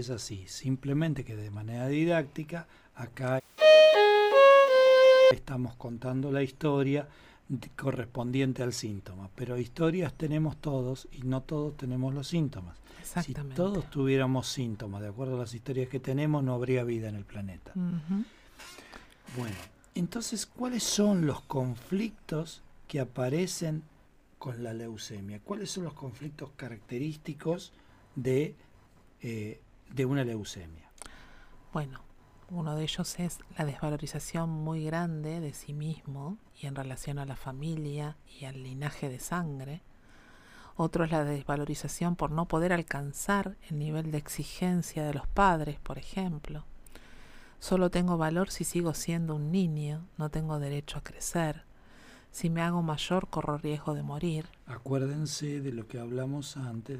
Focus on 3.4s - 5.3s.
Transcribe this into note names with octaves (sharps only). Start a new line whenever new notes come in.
D#5
G#4
C#5
C5